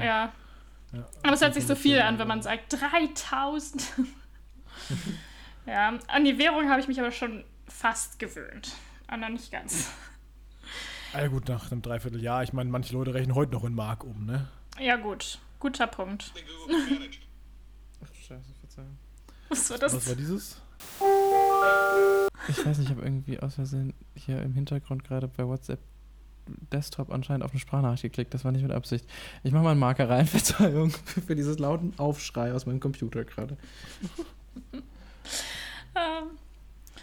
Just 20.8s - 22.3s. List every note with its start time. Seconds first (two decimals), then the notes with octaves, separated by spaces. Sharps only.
21.01 G4 G5
21.31 A#4 G5
21.50 D6
21.62 D5 F6
21.92 G4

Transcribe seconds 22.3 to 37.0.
Ich weiß nicht, ich habe irgendwie aus Versehen hier im Hintergrund gerade bei WhatsApp Desktop anscheinend auf eine Sprachnachricht geklickt. Das war nicht mit Absicht. Ich mache mal einen Marker rein, Verzeihung, für dieses lauten Aufschrei aus meinem Computer gerade. ähm.